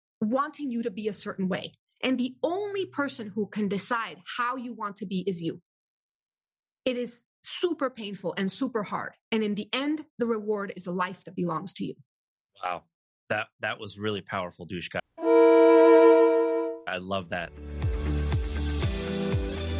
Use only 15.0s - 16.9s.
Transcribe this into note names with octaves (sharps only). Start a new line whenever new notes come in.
E4 A#4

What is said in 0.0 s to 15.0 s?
wanting you to be a certain way. And the only person who can decide how you want to be is you. It is super painful and super hard. And in the end, the reward is a life that belongs to you. Wow. That that was really powerful, Dushka.